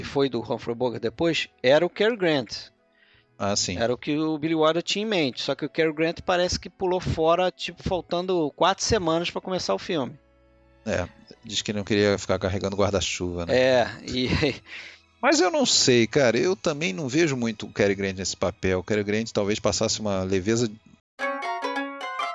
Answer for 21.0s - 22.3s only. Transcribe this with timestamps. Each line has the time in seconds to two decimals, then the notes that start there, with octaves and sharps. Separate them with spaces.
21.19 C4 C#4 C#6
21.42 F#4 F5 A#5
21.62 C#4 B4
21.76 C#4
22.01 C5 F#5
22.19 E5 F5 C6 D6